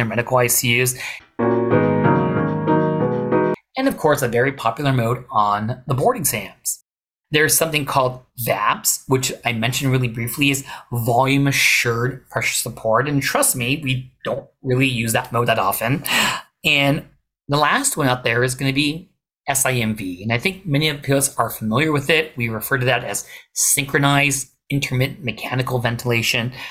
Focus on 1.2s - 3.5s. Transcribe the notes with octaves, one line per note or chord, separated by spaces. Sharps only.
A#2 A#3 C#4 F#4
G#2 D#3 G#3 B3 D#4
E2 C#3 F#3 A#3 D#4
G#2 D#3 A#3 C#4
D#3 F#3 A#3 D#4 A#4
B2 G#3 B3
E3 G#3 D#4 F#4 B4